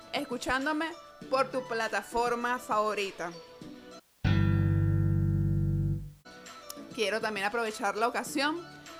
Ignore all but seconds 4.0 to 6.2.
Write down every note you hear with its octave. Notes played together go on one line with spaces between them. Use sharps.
G1 G2 E3